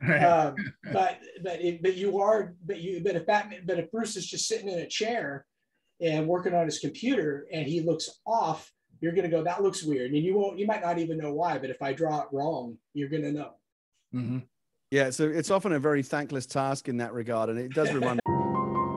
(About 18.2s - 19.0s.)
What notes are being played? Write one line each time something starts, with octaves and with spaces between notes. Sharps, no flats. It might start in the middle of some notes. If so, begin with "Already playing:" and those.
C#2 C3 F#3 A#5
C6
C6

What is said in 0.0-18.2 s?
Um, but but it, but you are but you but if Batman but if Bruce is just sitting in a chair and working on his computer and he looks off, you're going to go that looks weird, and you won't you might not even know why. But if I draw it wrong, you're going to know. Mhm. Yeah, so it's often a very thankless task in that regard, and it does remind